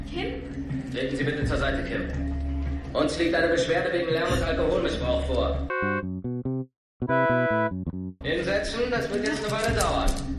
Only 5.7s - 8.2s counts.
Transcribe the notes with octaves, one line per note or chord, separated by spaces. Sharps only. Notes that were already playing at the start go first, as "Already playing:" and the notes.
Already playing: F#4 C5 F#5
G2
F#2
B2
C3
B2
C3 E4 B4 E5
B2
A2
F#2
E2
F#2